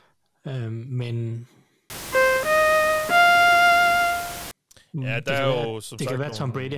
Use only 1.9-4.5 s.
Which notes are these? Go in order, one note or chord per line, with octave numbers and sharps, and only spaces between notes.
C5
D#5
F5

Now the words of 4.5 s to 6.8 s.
Ja, det der er kan jo være, som Det kan sagt være, at Tom Brady